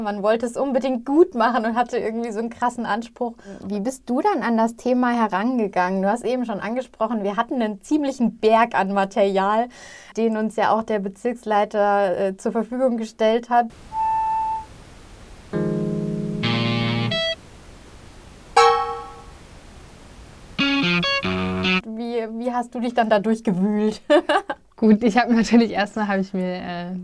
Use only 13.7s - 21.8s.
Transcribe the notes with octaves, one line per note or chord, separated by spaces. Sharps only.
A5
D#3 F3 G#3
A#2
E5
A#4 G5 G#5 C#6 E6
C#4
F3
C#5
F#2
F#3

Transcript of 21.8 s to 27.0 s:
Wie, wie hast du dich dann da durchgewühlt? Gut, ich habe natürlich erstmal habe ich mir äh,